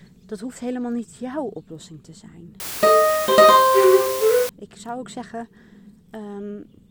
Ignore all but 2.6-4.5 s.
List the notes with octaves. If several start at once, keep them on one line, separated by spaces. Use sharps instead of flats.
A4 D#5
G4 C5
D#5
C5
G4
F#4
G4
A4
B4